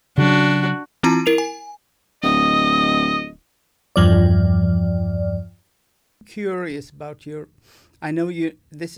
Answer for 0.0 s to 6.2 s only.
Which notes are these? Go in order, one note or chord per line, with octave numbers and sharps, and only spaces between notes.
C#3 F#3 D4 F#4
E3 C4 E4 F4 A5 A#5
E4 A#4 C7 F7
G#5
D1 D#5 D#6
E2 G2 F3 D5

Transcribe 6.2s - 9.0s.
curious about your. I know you. This